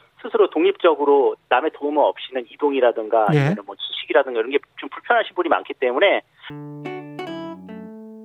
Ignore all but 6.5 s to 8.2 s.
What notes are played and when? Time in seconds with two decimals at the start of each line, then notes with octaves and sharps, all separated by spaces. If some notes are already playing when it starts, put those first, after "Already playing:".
Already playing: D3
6.85 D4 F#4
7.19 F#4
7.27 F#2 E4
7.69 A3